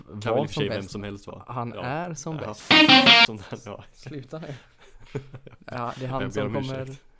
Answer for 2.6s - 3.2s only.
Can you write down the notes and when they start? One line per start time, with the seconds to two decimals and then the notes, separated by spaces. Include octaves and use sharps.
2.72 D#4
2.89 C4
3.07 A#3